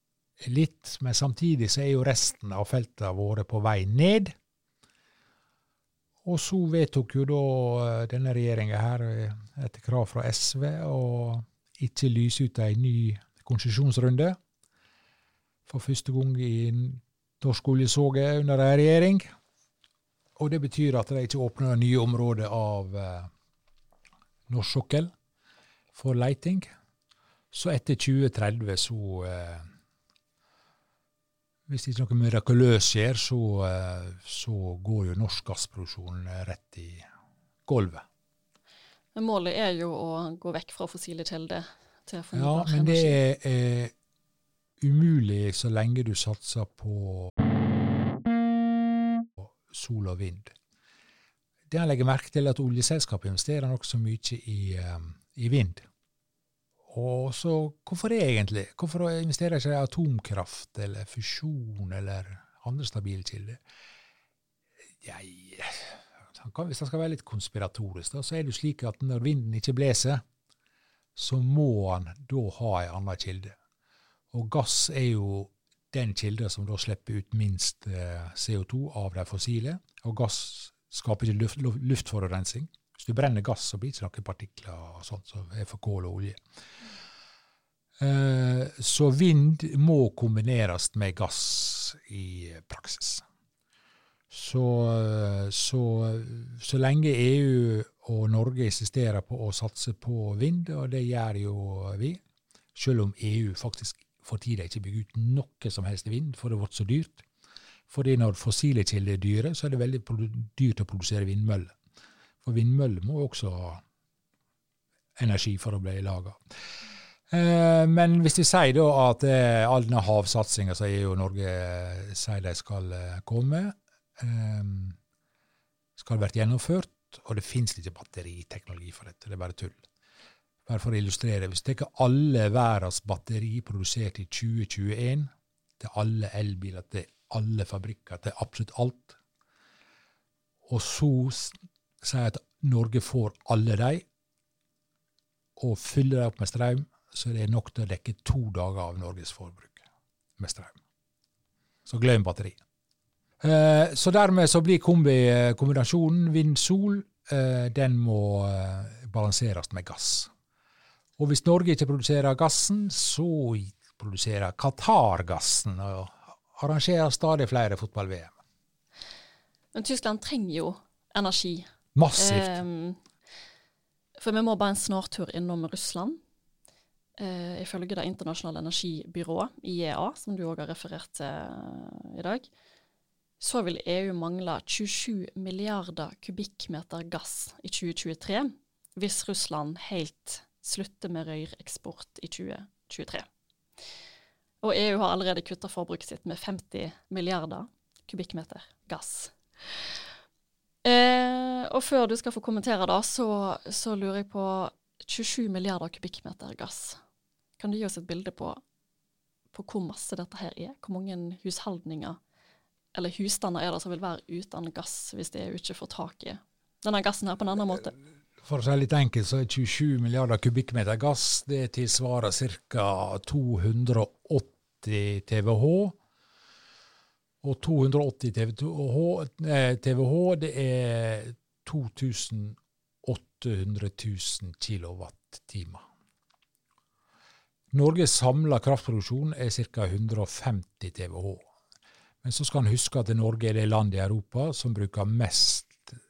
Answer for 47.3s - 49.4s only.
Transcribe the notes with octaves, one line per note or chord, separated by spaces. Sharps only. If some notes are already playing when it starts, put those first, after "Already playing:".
G2 A#2 C#3 A3
A#3